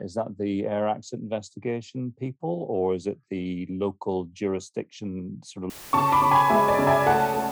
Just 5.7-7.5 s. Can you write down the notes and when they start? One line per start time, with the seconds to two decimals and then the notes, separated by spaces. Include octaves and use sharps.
5.93 C#3 A5 C#6
6.12 B5 D6
6.22 C#3
6.31 G#5 B5
6.50 G#3 E5
6.68 D5
6.79 C#3
6.87 E5 G#5
7.06 A3 F#5 A5
7.34 A3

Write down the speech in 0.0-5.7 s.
Is that the air accident investigation people, or is it the local jurisdiction sort of